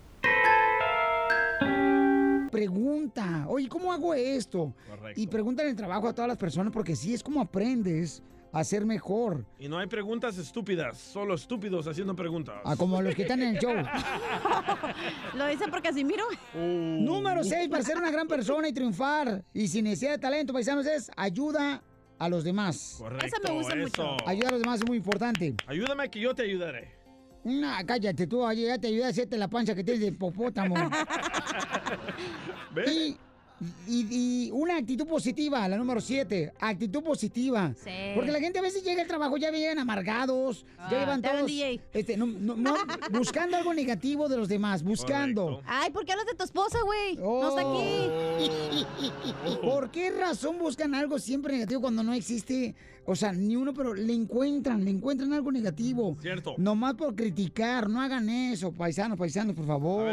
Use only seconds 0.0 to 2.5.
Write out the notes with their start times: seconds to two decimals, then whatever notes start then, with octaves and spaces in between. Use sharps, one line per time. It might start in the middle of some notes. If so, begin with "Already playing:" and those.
0.24 A4 B4 C5 A#6
0.44 A5 G#6 A6
0.80 A#4 E5 F5
1.30 G6 G#6
1.61 C#4 G4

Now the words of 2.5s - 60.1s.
pregunta, oye, ¿cómo hago esto? Correcto. Y pregunta en el trabajo a todas las personas porque sí es como aprendes a ser mejor. Y no hay preguntas estúpidas, solo estúpidos haciendo preguntas. A como los que están en el show. Lo dice por Casimiro. Número 6, para ser una gran persona y triunfar y sin necesidad de talento, paisanos, es ayuda a los demás. Correcto, Esa me gusta mucho. eso. Ayuda a los demás es muy importante. Ayúdame que yo te ayudaré. No, cállate tú, ya te ayuda a hacerte la pancha que tienes de popótamo. y, y- y una actitud positiva, la número 7, actitud positiva. Sí. Porque la gente a veces llega al trabajo, ya llegan amargados, Ah, ya llevan todos, DJ. este, no- no- no, buscando algo negativo de los demás, buscando. Ay, ¿por qué hablas de tu esposa, güey? No está aquí. ¿Por qué razón buscan algo siempre negativo cuando no existe? O sea, ni uno, pero le encuentran, le encuentran algo negativo. Cierto. Nomás por criticar, no hagan eso, paisanos, paisanos, por favor. A